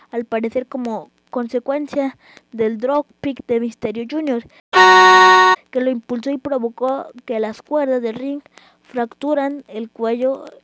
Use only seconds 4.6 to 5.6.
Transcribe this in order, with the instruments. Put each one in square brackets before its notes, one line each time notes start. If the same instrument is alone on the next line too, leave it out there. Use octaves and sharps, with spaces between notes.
[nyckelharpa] F#4 A#5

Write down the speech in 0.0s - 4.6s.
al parecer como consecuencia del drop pick de Misterio Jr.,